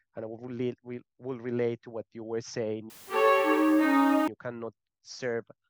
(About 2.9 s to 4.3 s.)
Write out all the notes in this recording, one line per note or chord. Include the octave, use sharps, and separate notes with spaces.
G4 A4 C#5
D#4
C#4 D#4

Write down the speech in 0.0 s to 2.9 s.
and I will, relate, will, will relate to what you were saying.